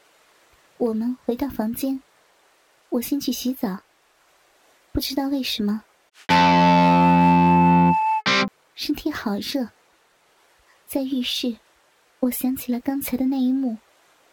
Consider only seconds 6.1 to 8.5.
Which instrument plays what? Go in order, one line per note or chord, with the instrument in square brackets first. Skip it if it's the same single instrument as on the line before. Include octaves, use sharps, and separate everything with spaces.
[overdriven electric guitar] F2 [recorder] A5
[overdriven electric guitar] G3 C4